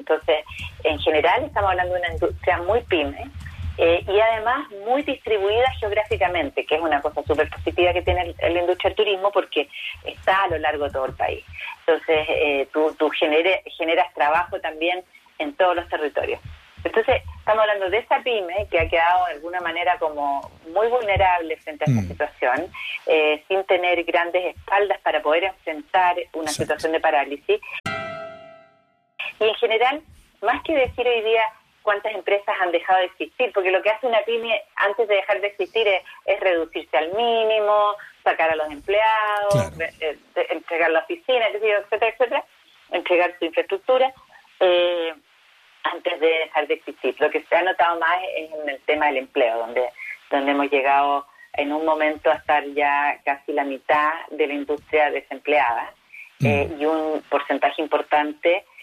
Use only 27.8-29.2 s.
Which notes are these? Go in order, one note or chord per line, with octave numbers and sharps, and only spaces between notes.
E5 F5 G5